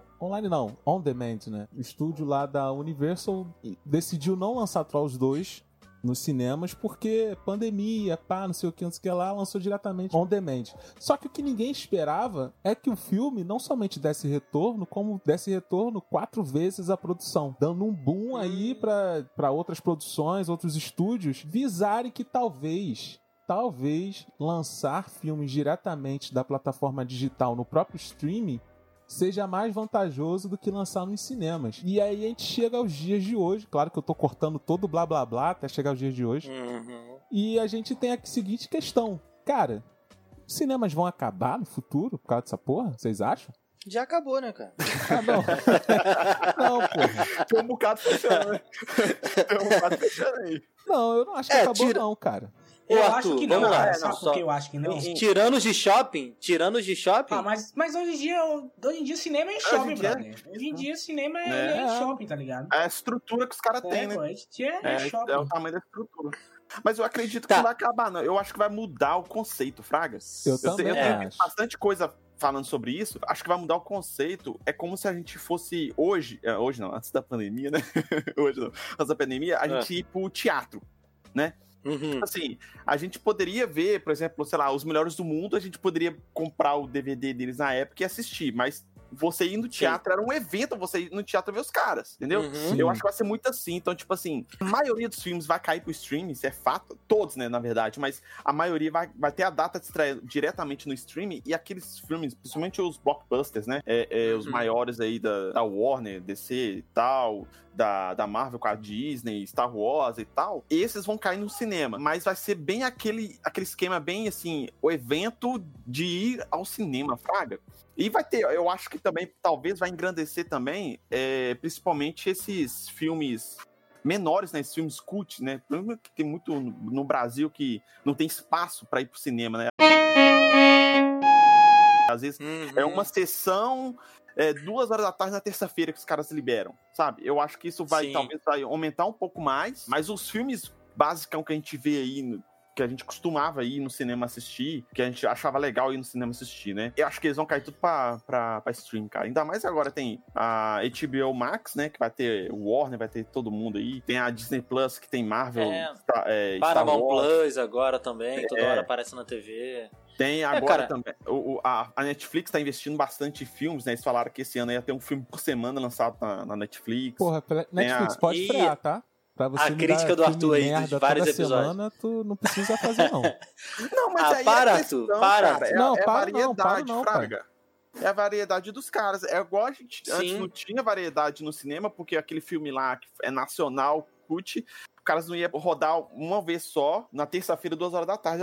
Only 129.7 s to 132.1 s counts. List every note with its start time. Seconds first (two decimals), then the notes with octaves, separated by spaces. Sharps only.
129.80 D#4 D#5
130.16 C#4
130.52 C#4
131.24 G#5